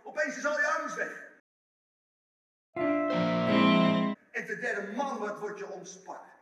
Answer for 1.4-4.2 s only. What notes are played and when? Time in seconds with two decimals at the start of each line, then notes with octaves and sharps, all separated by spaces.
2.76 D4 F4 E5
3.10 F3 A#3 C5
3.47 G#3 C4 E4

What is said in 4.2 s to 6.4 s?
En ten derde, man, wat word je ontspannen.